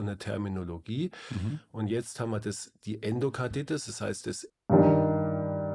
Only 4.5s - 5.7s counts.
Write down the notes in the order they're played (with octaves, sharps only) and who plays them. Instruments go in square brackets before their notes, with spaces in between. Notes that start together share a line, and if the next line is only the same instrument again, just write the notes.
[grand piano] G2 D#3 G3 D4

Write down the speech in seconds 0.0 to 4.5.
eine Terminologie. Mhm. Und jetzt haben wir das, die Endokarditis. Das heißt, das